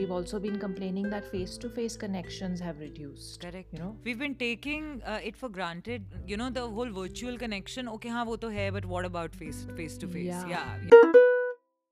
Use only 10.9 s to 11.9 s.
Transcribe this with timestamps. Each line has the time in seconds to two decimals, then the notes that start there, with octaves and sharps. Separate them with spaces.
10.92 A#4
11.03 E4
11.14 B4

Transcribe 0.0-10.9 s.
we've also been complaining that face-to-face connections have reduced Correct. you know We've been taking uh, it for granted connected you know the whole virtual connection okay ha wo to hai but what about face face to face yeah yeah,